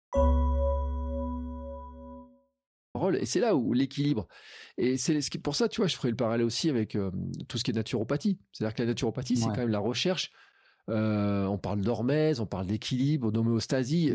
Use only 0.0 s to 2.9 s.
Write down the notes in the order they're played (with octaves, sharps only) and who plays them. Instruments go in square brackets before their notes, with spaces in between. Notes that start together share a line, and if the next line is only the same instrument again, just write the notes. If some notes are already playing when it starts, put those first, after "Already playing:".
[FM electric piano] C#2 B3 C#5 B5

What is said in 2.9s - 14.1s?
rôle. Et c'est là où l'équilibre. Et c'est pour ça, tu vois, je ferai le parallèle aussi avec euh, tout ce qui est naturopathie. C'est-à-dire que la naturopathie, c'est quand même la recherche. Euh, on parle d'hormèse, on parle d'équilibre, d'homéostasie, mm.